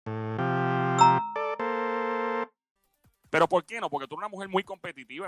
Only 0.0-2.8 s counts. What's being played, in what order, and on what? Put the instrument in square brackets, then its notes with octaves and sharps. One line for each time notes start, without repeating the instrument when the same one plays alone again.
[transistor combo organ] A2
C3 F3 G4
[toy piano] A#5 E6
[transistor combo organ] A4 D5
A#3 A4 C5